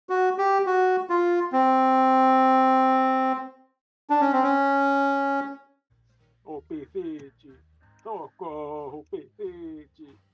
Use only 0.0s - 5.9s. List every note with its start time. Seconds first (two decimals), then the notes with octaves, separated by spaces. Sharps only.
0.09 F#4
0.38 G4
0.66 F#4
1.10 F4
1.52 C4
4.10 D4
4.21 C#4
4.32 C4
4.43 C#4